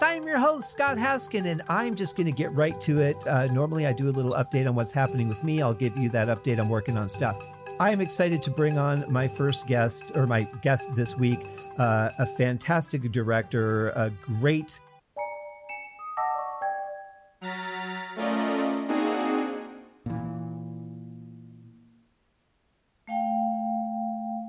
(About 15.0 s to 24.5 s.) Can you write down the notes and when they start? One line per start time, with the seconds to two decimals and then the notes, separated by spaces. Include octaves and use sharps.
15.16 D5 G#5 A#5 C#7
15.69 G#5 C#7 E7
15.99 D#6
16.17 D#5 F#5 A5 D6 E6 A#6
16.35 D5 C#6
16.61 D5 G5 G#6
17.41 F#3 A#5 F6 A6 B6
18.16 A3 C#4 F4 A#4 D5 D#5
18.88 A#3 C4 D4 D#4 F#4 G#4
20.06 A#2 E3
23.07 A3 F5 G5